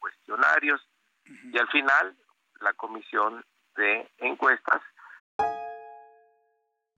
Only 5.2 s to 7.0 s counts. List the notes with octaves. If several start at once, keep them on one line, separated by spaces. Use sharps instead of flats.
A4 F5 G#5